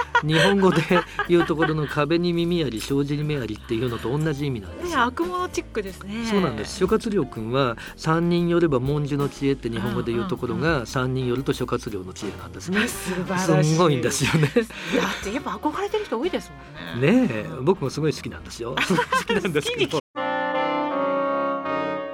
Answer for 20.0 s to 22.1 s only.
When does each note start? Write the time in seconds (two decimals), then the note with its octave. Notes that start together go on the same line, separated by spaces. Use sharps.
20.17 A#2 F3 C4 D4
20.53 G2 E3 C4 D4
20.90 G#2 D#3 F#3 C#4 D#4
21.26 G#2 F3
21.63 F#2 D3 F#3 C#4 D#4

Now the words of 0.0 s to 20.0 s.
日本語で言うところの壁に耳あり障子に目ありっていうのと同じ意味なんですね悪者チックですね。そうなんです。諸葛亮君は三人よれば文殊の知恵って日本語で言うところが三人よると諸葛亮の知恵なんですね。素晴らしい。すごいんですよね。だってやっぱ憧れてる人多いですもんね。ねえ僕もすごい好きなんですよ。好きなんですけど。